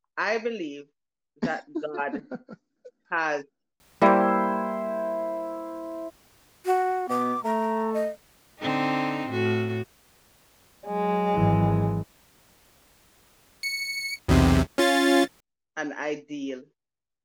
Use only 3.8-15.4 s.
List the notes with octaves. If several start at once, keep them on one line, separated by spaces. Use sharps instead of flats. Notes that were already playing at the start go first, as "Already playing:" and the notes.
G3 A#3 E4 C5
F#4
B2 B3 D6
A3 A#5
D#5
D3 C4 D#4
A2 F#4
F#3 G#3
G#1 E3
C#7
B1 E2 C3
C#4 F4 A6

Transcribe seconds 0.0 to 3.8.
I believe that God has